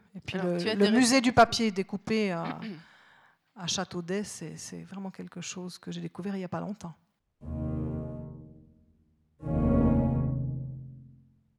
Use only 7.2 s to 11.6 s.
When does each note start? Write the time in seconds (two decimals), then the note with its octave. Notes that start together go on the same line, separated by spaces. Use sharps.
7.45 F1 D#2 D#3
9.43 F1 D#2 D#3 A#3 C#4